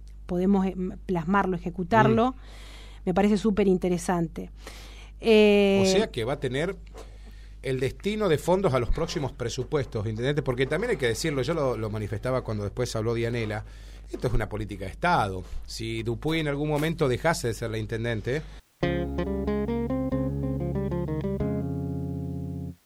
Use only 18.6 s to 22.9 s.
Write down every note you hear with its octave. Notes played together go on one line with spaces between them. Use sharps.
C#2 C#3 F3
F3
G3
G#3
A#3
C4
C#2 C#3 C4
C4
F3
G3
F3
D#3
G3
F2 C#3 G#3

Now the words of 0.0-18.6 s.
podemos eh, plasmarlo, ejecutarlo. Me parece súper interesante. o sea que va a tener el destino de fondos a los próximos presupuestos, Intendente, porque también hay que decirlo, yo lo, lo manifestaba cuando después habló Dianela, esto es una política de Estado. Si Dupuy en algún momento dejase de ser la intendente,